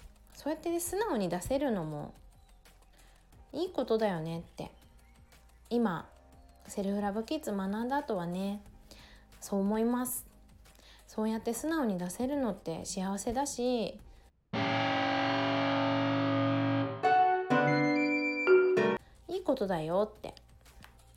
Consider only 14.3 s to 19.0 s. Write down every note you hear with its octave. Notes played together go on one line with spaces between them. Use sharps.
C#4 G4
F#4 A4 F#5
D3 B3 C4 D4
C7
D7
F#4
G3 A3 A#4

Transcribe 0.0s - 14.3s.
そうやって素直に出せるのもいいことだよねって今セルフラブキッズ学んだ後はねそう思います。そうやって素直に出せるのって幸せだし